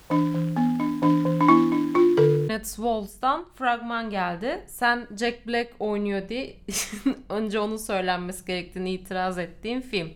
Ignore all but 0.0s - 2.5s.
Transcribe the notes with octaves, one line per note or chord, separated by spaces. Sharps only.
E3 D4
E3
B3
D4
E3 D4
E3
D4
B3 E4
D4
D4 F4
D3 A4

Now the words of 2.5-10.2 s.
its Walls'tan fragman geldi. Sen Jack Black oynuyor diye önce onun söylenmesi gerektiğini itiraz ettiğim film.